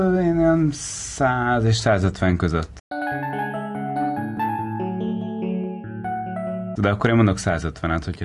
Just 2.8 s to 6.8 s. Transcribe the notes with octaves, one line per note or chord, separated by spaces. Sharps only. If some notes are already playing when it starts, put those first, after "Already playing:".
D4 F#5
F#5
C#3 G#5
A5
G#3 F#5
G#5
G#3 E5
C#3 F#5
D4 F#5
A2 G#5
A2 A5
G#5
A2
F#3
A3
A3
F#3
F#3
A2
A2 F#5
F#3
E5
F#3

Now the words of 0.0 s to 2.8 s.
én olyan 100 és 150 között.